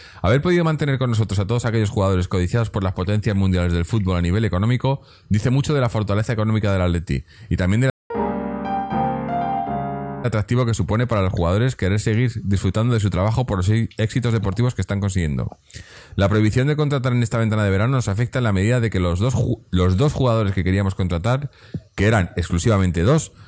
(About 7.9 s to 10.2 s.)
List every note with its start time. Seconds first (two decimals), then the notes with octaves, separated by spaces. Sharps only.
8.10 A#4
8.14 C#2 C#3 G3 A#3 G#4
8.65 G5
8.90 C#2 C#3 F3 A#3 G5
9.29 F5
9.41 G5
9.53 F5
9.67 C#2 C#3 G3 F5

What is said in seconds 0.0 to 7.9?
Haber podido mantener con nosotros a todos aquellos jugadores codiciados por las potencias mundiales del fútbol a nivel económico dice mucho de la fortaleza económica del Atleti y también del